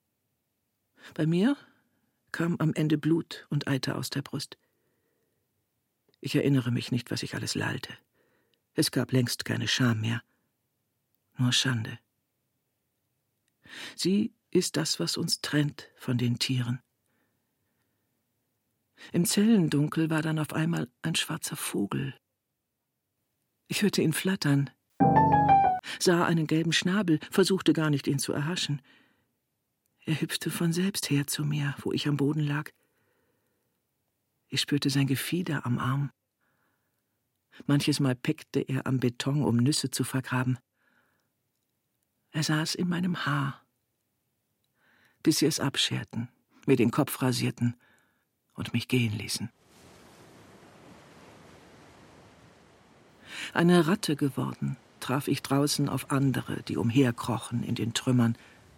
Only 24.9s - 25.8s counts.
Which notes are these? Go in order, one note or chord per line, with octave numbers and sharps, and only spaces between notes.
F#1 F#2 C#3 E3 G5
A5
G#5
G5
F#5